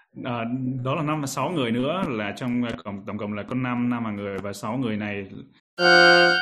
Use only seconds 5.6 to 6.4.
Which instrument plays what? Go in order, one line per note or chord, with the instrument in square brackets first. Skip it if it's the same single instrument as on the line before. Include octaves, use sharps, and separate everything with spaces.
[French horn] F3 [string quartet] F#5 F6 G6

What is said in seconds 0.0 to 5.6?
À, đó là năm sáu người nữa là trong ờ, tổng, tổng cộng là có năm năm là người và sáu người này